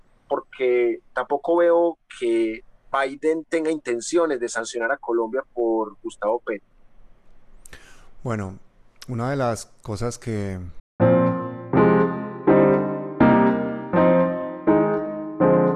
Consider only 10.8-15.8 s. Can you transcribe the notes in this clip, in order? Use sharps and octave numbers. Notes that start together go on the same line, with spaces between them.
A#2 F3 C4
C3 F3 G#3
D3 G3 C4 D#4
C3 G3 A#3 D#4
F3 C4 D#4
D#3 G#3 D#4
D3 F3 G#3 C4